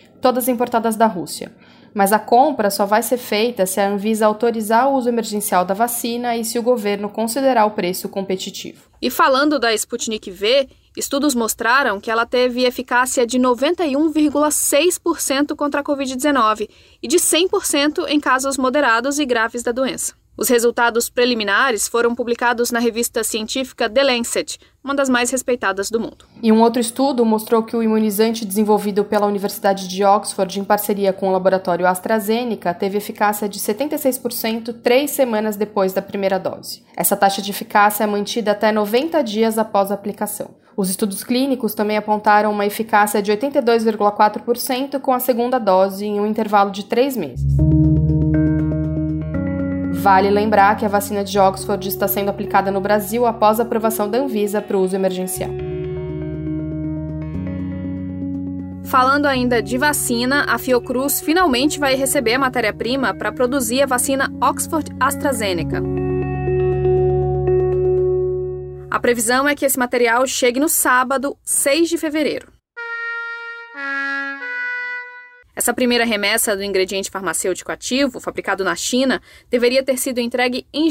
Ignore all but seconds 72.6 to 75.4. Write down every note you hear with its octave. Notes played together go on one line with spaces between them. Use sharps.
A#4
C#4
B4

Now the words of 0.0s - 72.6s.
todas importadas da Rússia. Mas a compra só vai ser feita se a Anvisa autorizar o uso emergencial da vacina e se o governo considerar o preço competitivo. E falando da Sputnik V, estudos mostraram que ela teve eficácia de 91,6% contra a Covid-19 e de 100% em casos moderados e graves da doença. Os resultados preliminares foram publicados na revista científica The Lancet, uma das mais respeitadas do mundo. E um outro estudo mostrou que o imunizante desenvolvido pela Universidade de Oxford em parceria com o laboratório AstraZeneca teve eficácia de 76% três semanas depois da primeira dose. Essa taxa de eficácia é mantida até 90 dias após a aplicação. Os estudos clínicos também apontaram uma eficácia de 82,4% com a segunda dose em um intervalo de três meses. Vale lembrar que a vacina de Oxford está sendo aplicada no Brasil após a aprovação da Anvisa para o uso emergencial. Falando ainda de vacina, a Fiocruz finalmente vai receber matéria-prima para produzir a vacina Oxford AstraZeneca. A previsão é que esse material chegue no sábado, 6 de fevereiro.